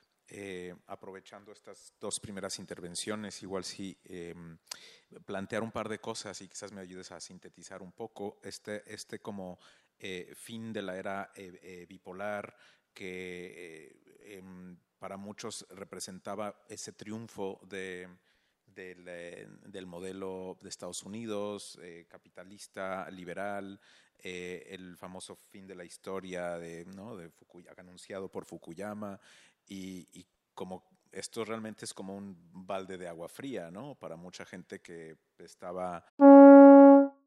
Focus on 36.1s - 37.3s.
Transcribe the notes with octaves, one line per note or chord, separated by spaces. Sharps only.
C#4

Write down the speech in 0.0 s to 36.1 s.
eh, aprovechando estas dos primeras intervenciones, igual sí, em, plantear un par de cosas y quizás me ayudes a sintetizar un poco este, este como fin de la era bipolar, que eh, em, para muchos representaba ese triunfo de, del, eh, modelo de Estados Unidos, eh, capitalista, liberal, el famoso fin de la historia de, ¿no? de anunciado por Fukuyama, y, como esto realmente es como un balde de agua fría, ¿no? Para mucha gente que estaba